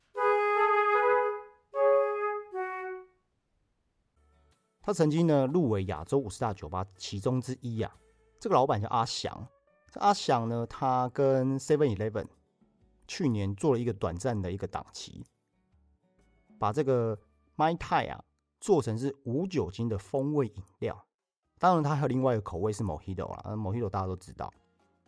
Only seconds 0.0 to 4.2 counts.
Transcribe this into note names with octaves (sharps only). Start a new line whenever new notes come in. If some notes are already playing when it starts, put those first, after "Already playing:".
G#4 B4
A4
B4
G#4 C#5
F#4